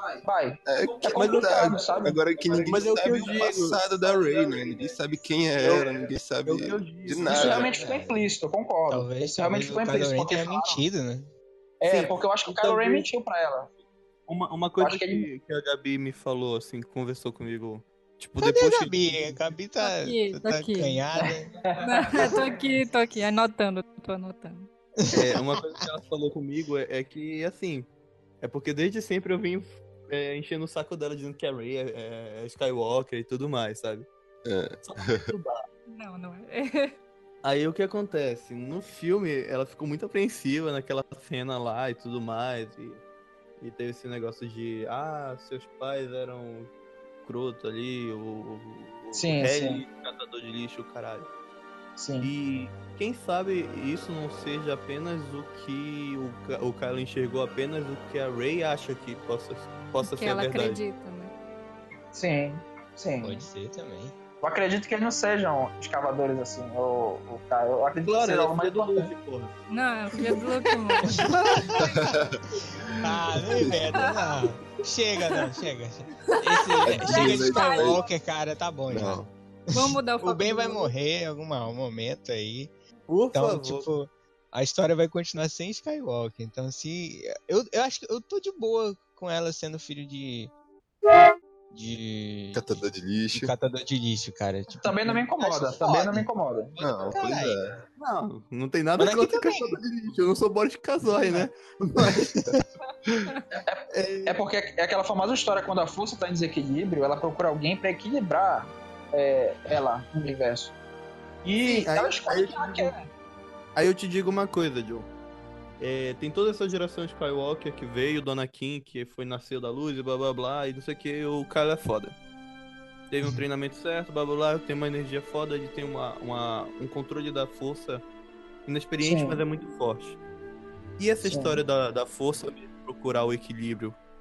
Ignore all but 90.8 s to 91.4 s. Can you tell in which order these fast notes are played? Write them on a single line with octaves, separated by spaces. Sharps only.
G#4 E5 F5 F4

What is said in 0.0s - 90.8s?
vai? É, É complicado, sabe? Agora que ninguém Mas é o que sabe o digo. passado da Ray, né? Ninguém sabe quem é ela, ninguém sabe É o que eu disse. de Isso nada. realmente ficou implícito, eu concordo. Talvez, Isso realmente ficou o Kylo implícito. Porque- mentido, né? É, Sim. porque eu acho que o Kylo Ren Talvez- mentiu pra ela. Uma, uma coisa que que, ele- que a Gabi me falou, assim, que conversou comigo. Tipo, Cadê depois a que- Gabi? A Gabi tá, Tô aqui, tô tá aqui. canhada. tô aqui, tô aqui, anotando, tô anotando. É, uma coisa que ela falou comigo é, é que, assim, é porque desde sempre eu vim é, enchendo o saco dela dizendo que a Ray é, é Skywalker e tudo mais, sabe? É. Só pra. Não, não é. Aí o que acontece? No filme, ela ficou muito apreensiva naquela cena lá e tudo mais. E, e teve esse negócio de, ah, seus pais eram croto ali, o, o, o Sim, catador de lixo, o caralho. Sim. E quem sabe isso não seja apenas o que o, o Kylo enxergou, apenas o que a Rey acha que possa, possa Que ser ela verdade. acredita, né? Sim. Sim. Pode ser também. Eu acredito que eles não sejam escavadores assim. O, o cara, eu acredito Claro, que seja é filha do. Luke, porra. Não, é filha do Luke, mano. Ah, não inventa, não. Chega, não, chega. Esse, chega de Skywalker, cara, tá bom já. Não. Vamos mudar o foco O Ben vai morrer em algum momento aí. Por Então, favor. tipo, a história vai continuar sem Skywalker. Então, se. Eu, eu acho que eu tô de boa com ela sendo filho de.